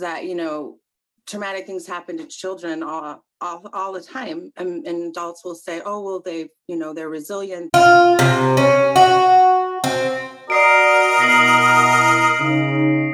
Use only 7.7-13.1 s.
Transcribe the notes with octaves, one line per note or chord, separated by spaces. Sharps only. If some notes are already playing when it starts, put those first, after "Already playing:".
F4
C3
C#4
F#4
C4
F#4 A#4 D5 D#5 D#6 C7 D7
B2 E4 A#6 C7 F#7
C#3 D#4